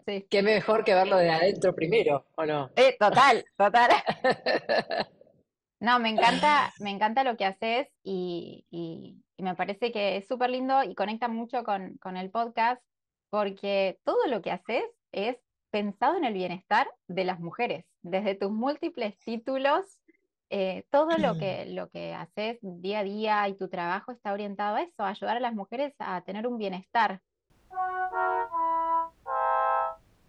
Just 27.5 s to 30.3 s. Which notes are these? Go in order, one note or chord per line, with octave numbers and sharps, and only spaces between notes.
F#4 F#5
E4 F#4 A#4
E4 B5
A#4 C5 E5 G5 G#5 A#5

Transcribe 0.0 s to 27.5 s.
sí. qué mejor que verlo de adentro primero, ¿o no? Eh, total, total. No, me encanta, me encanta lo que haces y, me parece que es súper lindo y conecta mucho con, con el podcast porque todo lo que haces es pensado en el bienestar de las mujeres, desde tus múltiples títulos, eh, todo lo que, lo que haces día a día y tu trabajo está orientado a eso, a ayudar a las mujeres a tener un bienestar.